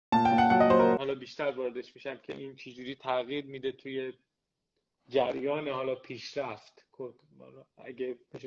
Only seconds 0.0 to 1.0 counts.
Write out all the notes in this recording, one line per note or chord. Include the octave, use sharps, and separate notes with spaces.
A#2 A5
G5
A#2
F#5
F#3 F#5
D#5
F#3 C5
A#4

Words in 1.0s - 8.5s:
حالا بیشتر واردش میشم که این چجوری تغییر میده توی جریان حالا پیشرفت. اگه